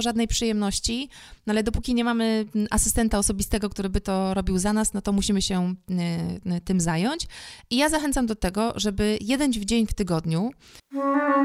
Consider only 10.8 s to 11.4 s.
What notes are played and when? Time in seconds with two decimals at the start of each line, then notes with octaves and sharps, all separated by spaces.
10.92 C#4
11.14 D4
11.28 C#4